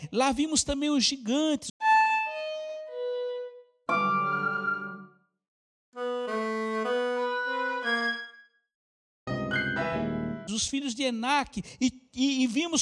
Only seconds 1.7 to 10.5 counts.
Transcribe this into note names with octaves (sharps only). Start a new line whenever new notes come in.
A5
D#5
B4
D3 F#3 G3 D6 F6
B3
A3
B3
B4
C4
A#3 G#6
C#2 G2 C3 D#5
F#6 G6 C7
E3 B4 E5
D#1 D#2 G#3 E4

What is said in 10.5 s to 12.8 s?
os filhos de Enaque, e, e, e vimos